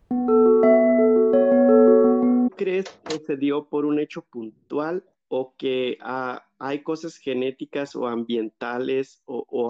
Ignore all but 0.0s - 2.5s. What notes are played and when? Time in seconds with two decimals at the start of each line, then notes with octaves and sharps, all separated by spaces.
0.11 B3
0.28 A4
0.46 F#4
0.63 B3 E5
0.81 B3
0.99 A4
1.16 F#4
1.33 B3 C#5
1.52 B3
1.69 A4
1.87 F#4
2.04 B3
2.22 B3